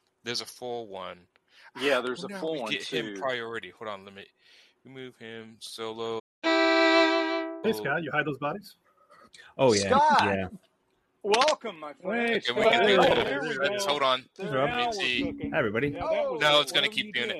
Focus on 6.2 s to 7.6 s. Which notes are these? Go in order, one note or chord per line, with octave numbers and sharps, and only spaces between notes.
E4 G4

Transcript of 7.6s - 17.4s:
Hey Scott, you hide those bodies? Oh yeah, Scott! yeah. Welcome, my friend. Wait, we Scott, can do there, that. there we Just hold on. There- Now Let me we're see. cooking. Hi, everybody. Yeah, No, it's gonna keep you doing did.